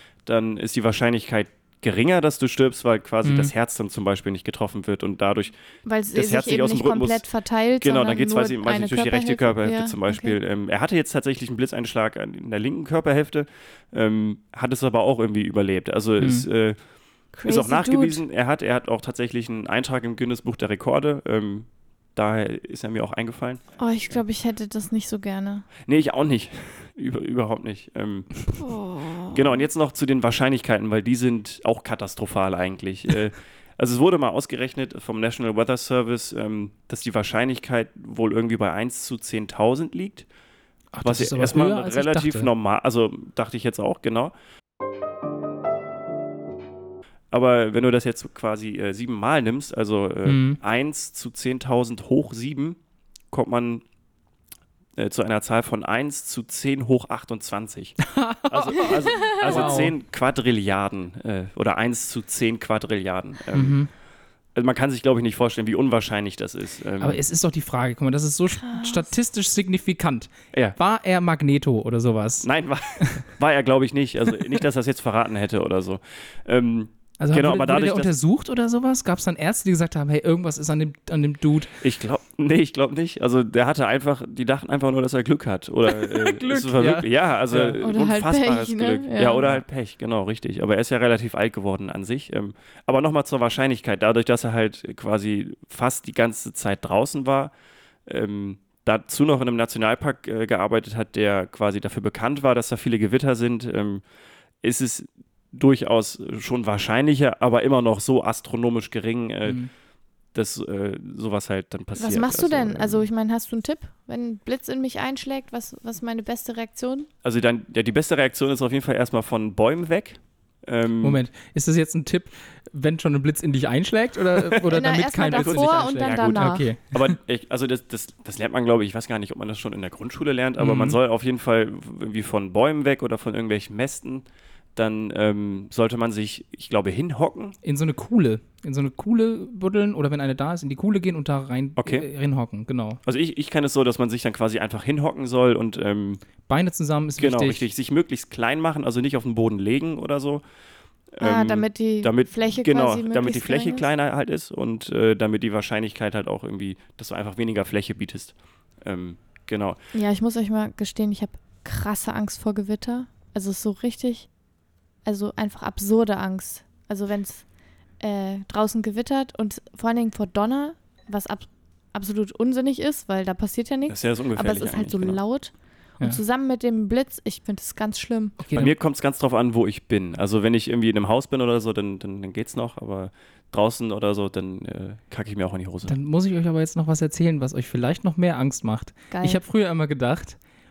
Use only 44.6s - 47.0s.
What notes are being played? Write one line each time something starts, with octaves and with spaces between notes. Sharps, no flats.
G2 C5 C6
D#5 D#6
D3 F3 A3 D5 D6
D#5 D#6
G2 E5 E6
D3 F3 A3
F#2